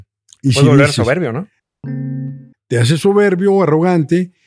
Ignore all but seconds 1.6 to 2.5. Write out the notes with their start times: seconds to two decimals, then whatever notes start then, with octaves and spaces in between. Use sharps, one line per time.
1.84 C#3 A#3 C4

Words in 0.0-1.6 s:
Y si volver soberbio, ¿no?